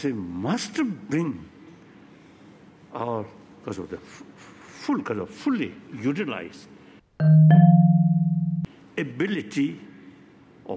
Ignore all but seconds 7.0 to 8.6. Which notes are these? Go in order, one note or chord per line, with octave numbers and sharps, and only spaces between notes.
D#3
F3